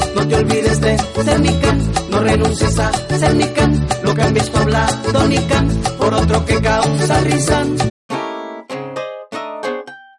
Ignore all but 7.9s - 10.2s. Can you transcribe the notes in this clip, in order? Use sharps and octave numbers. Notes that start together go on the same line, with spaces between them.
A3 A#3 C#4 D#4 E4 G4
G#2 C#3 G#3 C4
G#4 C5 D5 D#5
A3 D4 D#4 D#5 E5
B3 D4 G#4 C5 C#5 G5
G5